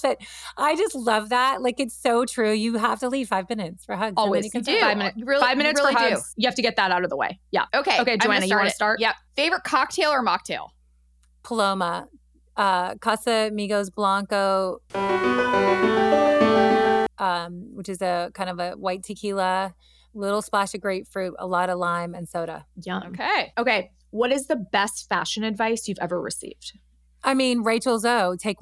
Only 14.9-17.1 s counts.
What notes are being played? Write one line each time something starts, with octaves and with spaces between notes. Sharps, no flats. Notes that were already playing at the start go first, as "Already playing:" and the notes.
G3
F#4
B3
B4
G3
F#4
A3
G4
D4
D5
A3
G4
A3
G4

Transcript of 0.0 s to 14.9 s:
but I just love that. Like it's so true. You have to leave five minutes for hugs. Always. You, you do. Five, minute, really, five minutes really for hugs. Do. You have to get that out of the way. Yeah. Okay. Okay, Joanna, you want to start? Yep. Favorite cocktail or mocktail? Paloma, uh, Casamigos Blanco,